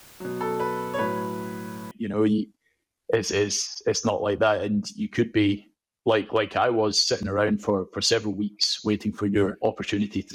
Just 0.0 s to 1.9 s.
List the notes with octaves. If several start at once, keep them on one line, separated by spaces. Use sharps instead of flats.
B2 F#3
A4
B4
C#5
A2 F#3 B4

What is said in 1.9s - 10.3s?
You know, you, it's, it's it's not like that, and you could be like like I was sitting around for for several weeks waiting for your opportunity to